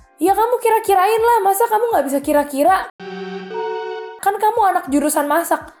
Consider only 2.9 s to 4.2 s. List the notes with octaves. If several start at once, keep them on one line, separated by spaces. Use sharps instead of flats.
F#3 G4
F#4 A4 A#5